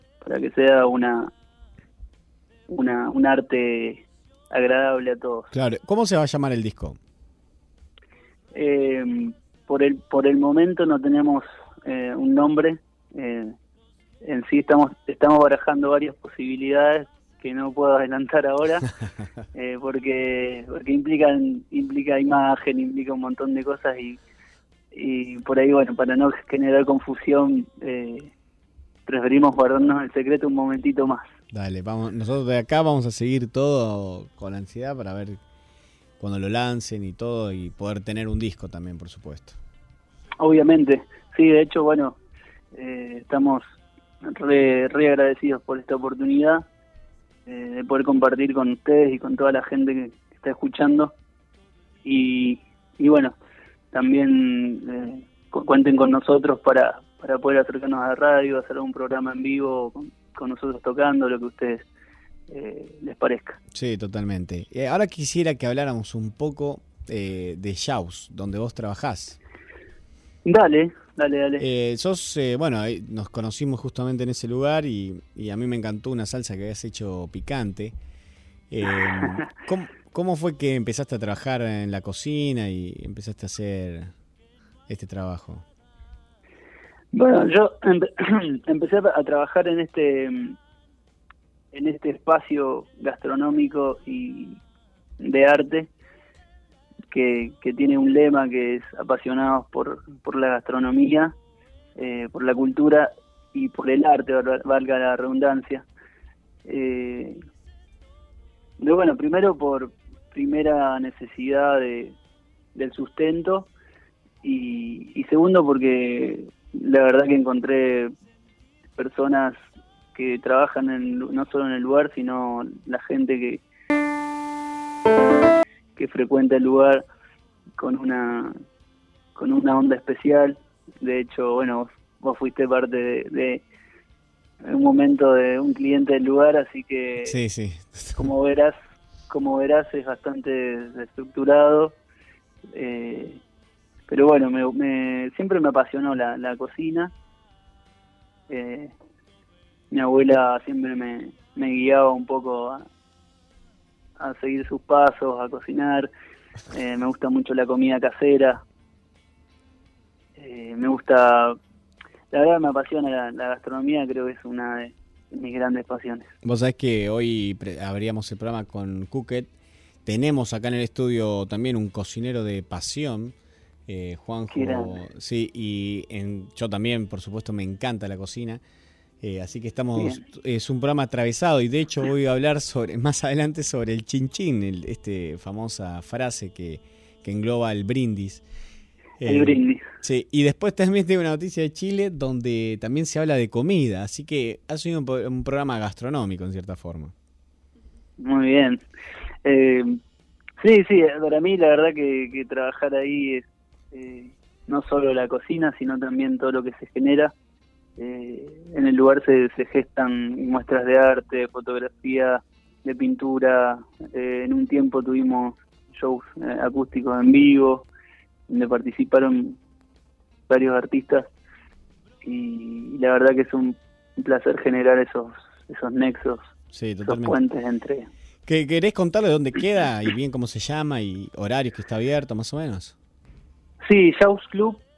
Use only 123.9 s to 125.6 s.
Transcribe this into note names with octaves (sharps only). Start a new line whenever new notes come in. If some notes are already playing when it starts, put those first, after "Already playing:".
Already playing: D4
A3
C4
D4
E4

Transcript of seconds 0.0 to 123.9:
para que sea una, una un arte agradable a todos. Claro, ¿cómo se va a llamar el disco? Eh, por el por el momento no tenemos un nombre. Eh, en sí estamos estamos barajando varias posibilidades que no puedo adelantar ahora eh, porque porque implican implica imagen implica un montón de cosas y y por ahí bueno para no generar confusión eh, preferimos guardarnos el secreto un momentito más. Dale vamos nosotros de acá vamos a seguir todo con ansiedad para ver cuando lo lancen y todo y poder tener un disco también por supuesto. Obviamente sí de hecho bueno eh, estamos re, agradecidos por esta oportunidad de poder compartir con ustedes y con toda la gente que está escuchando. Y, y bueno, también eh, cuenten con nosotros para, para poder acercarnos a la radio, hacer un programa en vivo con, nosotros tocando, lo que ustedes eh, les parezca. Sí, totalmente. Eh, ahora quisiera que habláramos un poco de Shaus, donde vos trabajás. Dale, dale, dale. sos, bueno, nos conocimos justamente en ese lugar y, y, a mí me encantó una salsa que habías hecho picante. ¿cómo, ¿Cómo fue que empezaste a trabajar en la cocina y empezaste a hacer este trabajo? Bueno, yo empecé a trabajar en este en este espacio gastronómico y de arte que, tiene un lema que es apasionados por, por la gastronomía, eh, por la cultura y por el arte, valga la redundancia. Eh, bueno, primero por, primera necesidad de, del sustento y, segundo porque la verdad que encontré personas que trabajan en, no solo en el lugar sino la gente que,